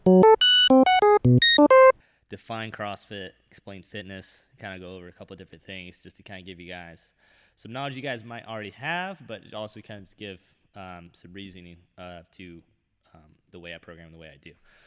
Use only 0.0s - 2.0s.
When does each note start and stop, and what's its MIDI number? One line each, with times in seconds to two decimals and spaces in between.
0.06 0.22 54
0.23 0.34 69
0.41 0.67 90
0.70 0.83 60
0.86 0.99 78
1.02 1.17 68
1.25 1.38 47
1.42 1.57 94
1.58 1.66 62
1.70 1.90 72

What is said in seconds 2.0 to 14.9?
define CrossFit, explain fitness, kind of go over a couple different things just to kind of give you guys some knowledge you guys might already have, but also kind of give um, some reasoning uh, to um, the way I program the way I do.